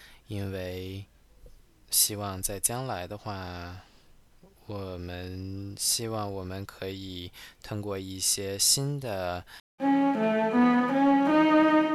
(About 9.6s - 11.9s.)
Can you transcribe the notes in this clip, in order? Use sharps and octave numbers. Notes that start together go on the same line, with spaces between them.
C#4
A3
B3
C#4
D#4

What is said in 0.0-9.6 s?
因为希望在将来的话，我们希望我们可以通过一些新的